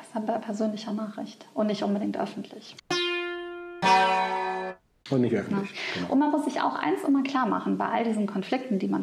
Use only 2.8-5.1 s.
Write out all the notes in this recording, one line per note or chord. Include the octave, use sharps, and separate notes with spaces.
F4
F#3 A3 B3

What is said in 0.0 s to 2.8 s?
bei persönlicher Nachricht und nicht unbedingt öffentlich.